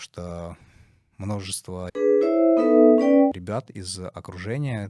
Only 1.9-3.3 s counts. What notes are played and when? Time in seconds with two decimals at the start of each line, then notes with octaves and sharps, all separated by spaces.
1.95 D4 G#4 B4
2.21 E4 C5 C#5 E5
2.57 B3 D#4 A4 B4 E5
2.98 C#4 B4 D5 G5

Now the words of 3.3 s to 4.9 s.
ребят из окружения,